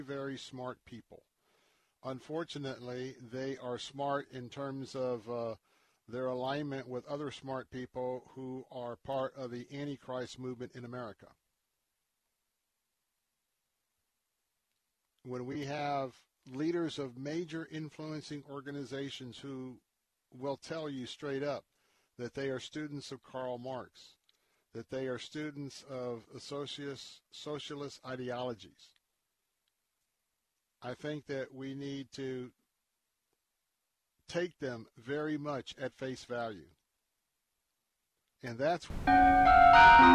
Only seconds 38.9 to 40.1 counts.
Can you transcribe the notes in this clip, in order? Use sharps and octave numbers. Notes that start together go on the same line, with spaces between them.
C#4 F#5 G6
F5 F#5 E6 F6
A#5 D#6 F#6 G6 D7
C4 F4 D#6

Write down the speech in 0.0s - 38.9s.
very smart people. Unfortunately, they are smart in terms of uh, their alignment with other smart people who are part of the Antichrist movement in America. when we have leaders of major influencing organizations who will tell you straight up that they are students of Karl Marx, that they are students of socialist, ideologies. I think that we need to take them very much at face value. And that's